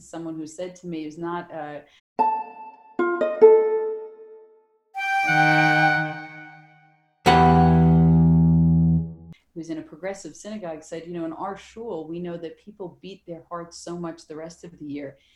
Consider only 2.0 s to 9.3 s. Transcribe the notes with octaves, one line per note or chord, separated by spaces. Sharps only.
A5
F4
D#5
A4
G5
D#3 F#5
E2 E3 G4 B4 F#5